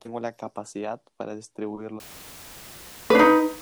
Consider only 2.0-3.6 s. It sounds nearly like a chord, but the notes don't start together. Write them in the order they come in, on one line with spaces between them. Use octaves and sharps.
B4 D4 D#4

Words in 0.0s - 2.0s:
tengo la capacidad para distribuirlo